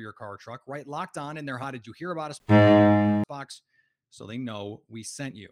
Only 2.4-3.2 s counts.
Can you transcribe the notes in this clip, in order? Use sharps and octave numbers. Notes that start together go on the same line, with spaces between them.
G#2